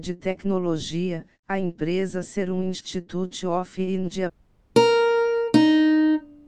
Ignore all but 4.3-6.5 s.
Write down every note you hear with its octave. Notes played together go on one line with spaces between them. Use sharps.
A#4
D#4